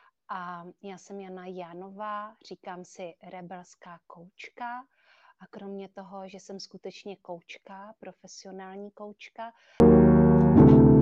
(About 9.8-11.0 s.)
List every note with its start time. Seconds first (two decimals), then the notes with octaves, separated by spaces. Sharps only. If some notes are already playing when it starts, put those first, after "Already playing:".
Already playing: D#2 D#3 F#3 A#3
10.55 D2 C3 E3 A3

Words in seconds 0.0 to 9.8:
A já jsem Jana Janová, říkám si rebelská koučka. A kromě toho, že jsem skutečně koučka, profesionální koučka,